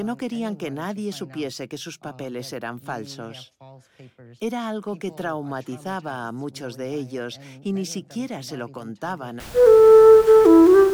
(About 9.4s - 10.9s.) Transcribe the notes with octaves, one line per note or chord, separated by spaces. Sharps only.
B4
A4
A4
E4
F#4
G4